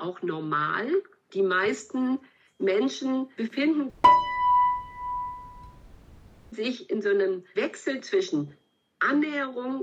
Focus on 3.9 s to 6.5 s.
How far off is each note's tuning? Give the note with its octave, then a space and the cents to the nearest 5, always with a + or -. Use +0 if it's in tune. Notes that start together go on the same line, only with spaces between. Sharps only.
B5 +0